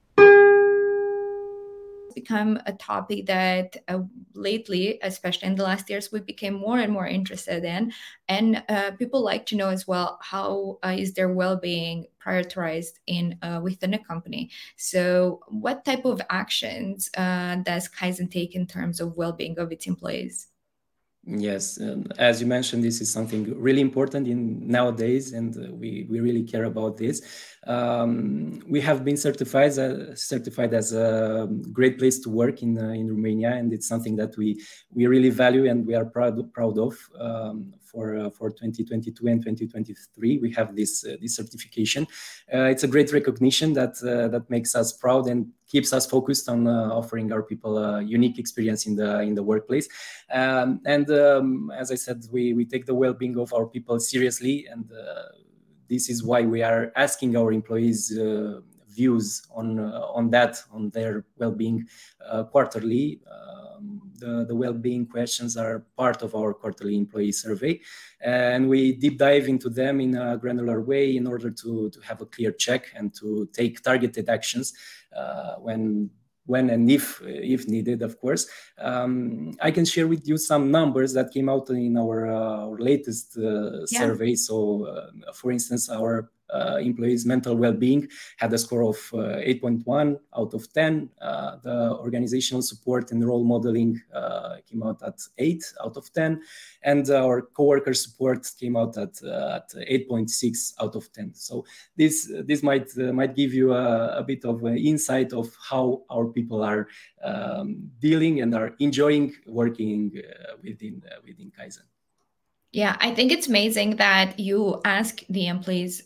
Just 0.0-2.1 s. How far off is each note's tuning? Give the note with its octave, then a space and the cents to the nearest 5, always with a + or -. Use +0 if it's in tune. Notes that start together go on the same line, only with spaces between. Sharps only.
G#4 -45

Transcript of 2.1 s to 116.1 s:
become a topic that uh, lately, especially in the last years, we became more and more interested in. And uh, people like to know as well how uh, is their well being prioritized in uh, within a company. So, what type of actions uh, does Kaizen take in terms of well being of its employees? Yes, as you mentioned, this is something really important in nowadays, and uh, we, we really care about this. Um, we have been certified uh, certified as a great place to work in uh, in Romania, and it's something that we we really value and we are proud proud of. Um, for uh, for 2022 and 2023, we have this uh, this certification. It's a great recognition that that makes us proud and keeps us focused on offering our people a unique experience in the in the workplace. Um, and um, as I said, we we take the well-being of our people seriously and this is why we are asking our employees uh, views on uh, on that on their well-being uh, quarterly um, the, the well-being questions are part of our quarterly employee survey and we deep dive into them in a granular way in order to, to have a clear check and to take targeted actions uh, when when and if if needed, of course. Um, I can share with you some numbers that came out in our, uh, our latest uh, yeah. survey. So, uh, for instance, our employees' mental well-being had a score of uh, 8.1 out of 10. Uh, the organizational support and role modeling uh, came out at 8 out of 10, and our coworker support came out at, uh, at 8.6 out of 10. So this this might uh, might give you a, a bit of insight of how our people are um, dealing and are enjoying working within within Kaizen. Yeah, I think it's amazing that you ask the employees